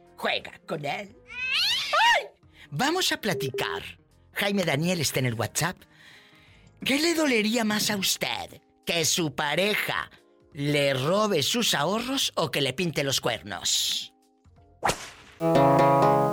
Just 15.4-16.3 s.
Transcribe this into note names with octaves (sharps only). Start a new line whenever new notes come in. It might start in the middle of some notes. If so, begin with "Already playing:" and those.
Already playing: E3 G#4
C#3
C#3
G#3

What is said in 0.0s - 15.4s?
juega con él. Vamos a platicar. Jaime Daniel está en el WhatsApp. ¿Qué le dolería más a usted? ¿Que su pareja le robe sus ahorros o que le pinte los cuernos?